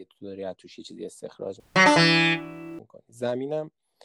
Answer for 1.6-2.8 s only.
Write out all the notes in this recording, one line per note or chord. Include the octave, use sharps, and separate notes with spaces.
F#3
D4
E3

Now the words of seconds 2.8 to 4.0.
می‌کنی. زمینم